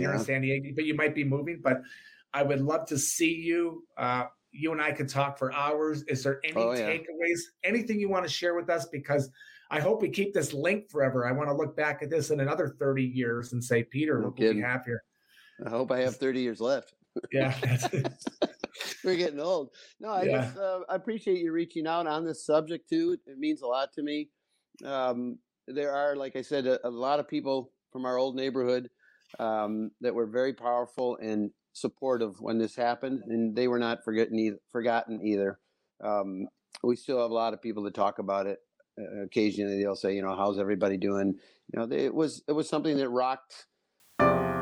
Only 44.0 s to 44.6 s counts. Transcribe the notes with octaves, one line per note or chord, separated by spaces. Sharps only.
E2 C3 F3 D5